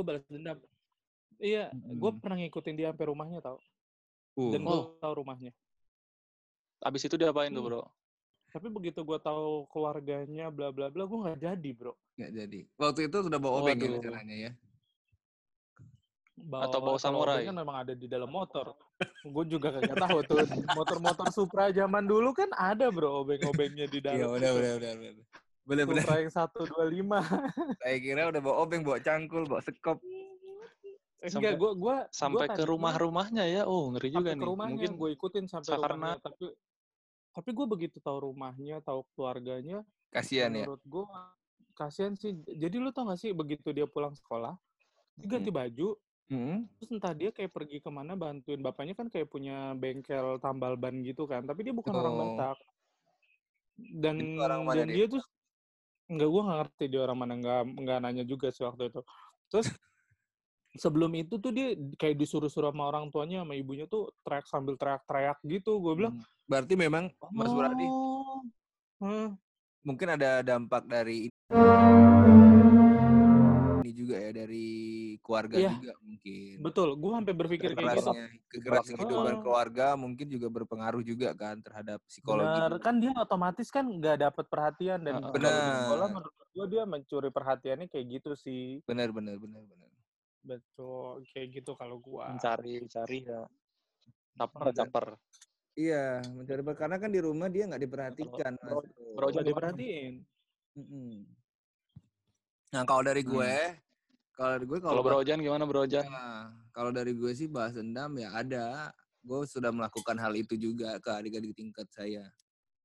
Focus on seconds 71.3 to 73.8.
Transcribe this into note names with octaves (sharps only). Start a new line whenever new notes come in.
G2 A#3
A3
A#3
F2 C3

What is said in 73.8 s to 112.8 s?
ini juga ya dari keluarga Iya. juga mungkin. betul gue sampai berpikir kayak gitu kekerasnya Oh. kehidupan keluarga mungkin juga berpengaruh juga kan terhadap psikologi. Benar, kan dia otomatis kan nggak dapat perhatian dan Heeh. kalau di Benar. sekolah menurut gue dia mencuri perhatiannya kayak gitu sih. Benar benar benar benar. Betul, kayak gitu kalau gua. mencari cari ya. Caper, caper. Iya, mencari karena kan di rumah dia nggak diperhatikan. Bro- Bro. bro, Nggak Jadi diperhatiin. Nah, kalau dari gue, kalau dari gue Hmm. Kalau Bro Ojan gimana Bro Ojan? Nah, kalau dari gue sih bahas dendam ya ada. Gue sudah melakukan hal itu juga ke adik-adik tingkat saya.